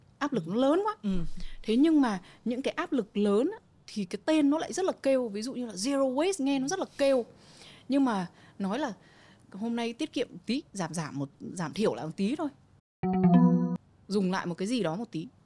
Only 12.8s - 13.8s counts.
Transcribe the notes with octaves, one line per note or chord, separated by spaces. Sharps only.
F#3
F#3
F3
B3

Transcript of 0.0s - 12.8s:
Áp lực nó lớn quá. Ừ. thế nhưng mà những cái áp lực lớn thì cái tên nó lại rất là kêu. Ví dụ như là zero waste nghe nó rất là kêu. Nhưng mà nói là hôm nay tiết kiệm tí giảm giảm một giảm thiểu lại một tí thôi.